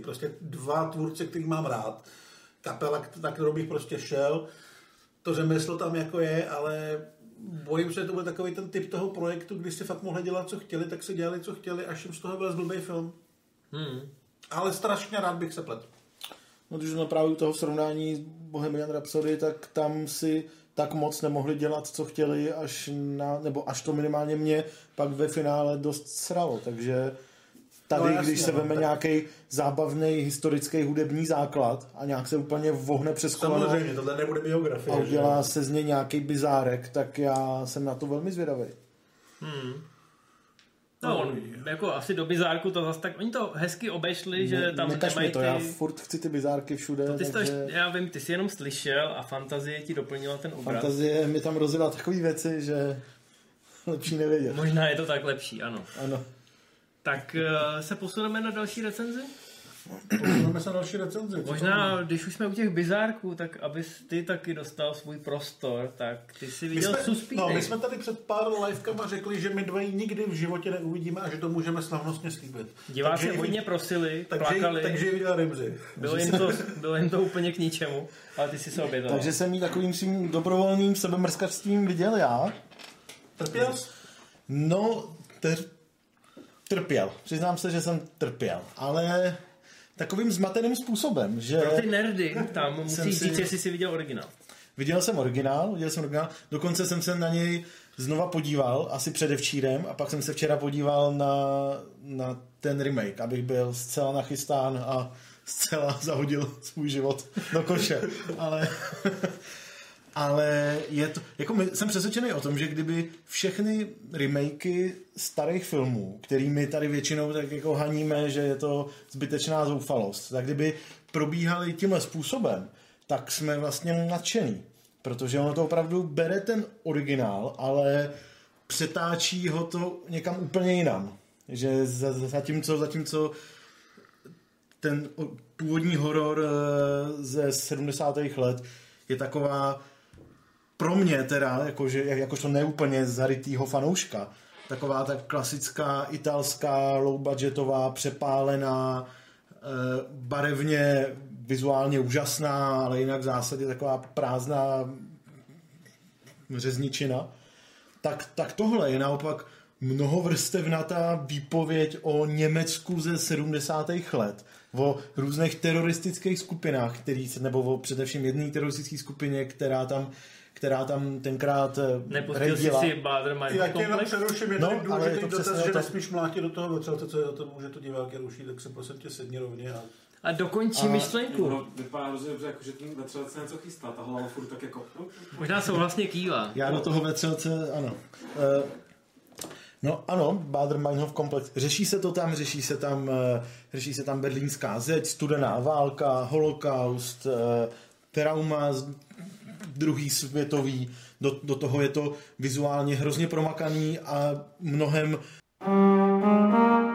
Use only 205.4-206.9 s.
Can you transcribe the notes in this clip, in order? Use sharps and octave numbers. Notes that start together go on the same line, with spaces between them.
G3
G#3
A#3